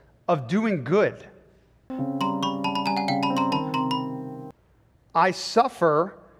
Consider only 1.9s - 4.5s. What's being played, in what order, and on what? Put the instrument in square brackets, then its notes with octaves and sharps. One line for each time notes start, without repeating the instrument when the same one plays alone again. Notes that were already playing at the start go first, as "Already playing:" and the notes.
Already playing: [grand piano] C4
C#3
[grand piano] G3 [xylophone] A#5 C6
[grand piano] G3 [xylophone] B5 C#6
[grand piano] G3 [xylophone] A5 B5
[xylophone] A5 B5
[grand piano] G3 [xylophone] G#5 A#5
[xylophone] F#5 G#5
[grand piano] C#3 [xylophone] F5 G5
[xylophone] A5 B5
[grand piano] C4
[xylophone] A#5 C6
[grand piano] D#3 [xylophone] A5 B5
[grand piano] C3 [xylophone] A#5 C6
[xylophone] B5